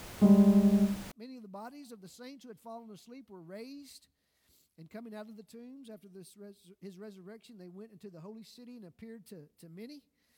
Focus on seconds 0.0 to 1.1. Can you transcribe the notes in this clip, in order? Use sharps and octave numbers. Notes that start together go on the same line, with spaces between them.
G3 G#3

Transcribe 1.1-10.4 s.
Many of the bodies of the saints who had fallen asleep were raised. And coming out of the tombs after this res- his resurrection, they went into the holy city and appeared to, to many.